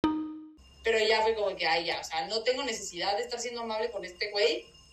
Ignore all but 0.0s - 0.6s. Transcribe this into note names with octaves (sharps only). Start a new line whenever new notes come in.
D#4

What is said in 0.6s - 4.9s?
pero ya fue como que, ay, ya, o sea, no tengo necesidad de estar siendo amable con este güey